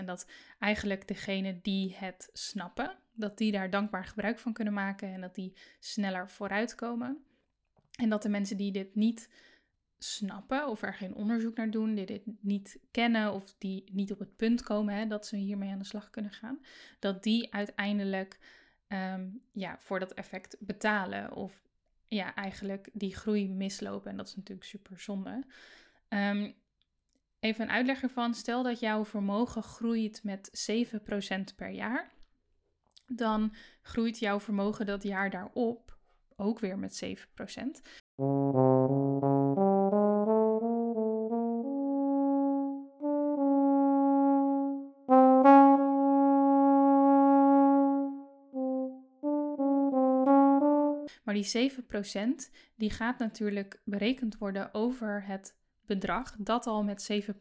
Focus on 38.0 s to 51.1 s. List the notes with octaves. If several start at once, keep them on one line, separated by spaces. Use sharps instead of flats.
C#3
C3
C#3
C#3
G3
G#3
A3
A#3
A3
A#3
C#4
D4
C#4
C4
C#4
C#4
C4
D4
C#4
C4
C#4
D4